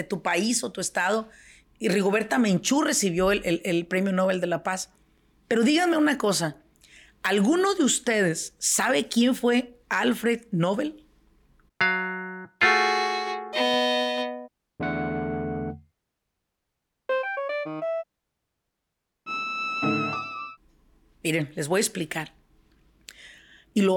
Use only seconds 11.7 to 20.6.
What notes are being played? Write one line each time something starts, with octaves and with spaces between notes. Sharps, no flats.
F#3 F5
A3 F4 F#4 G#4
B3 D#5
E2 D3 A3 F#5
C5
G5
C#5
D5
D#3
E5
E6
A2 D3 D#3
D6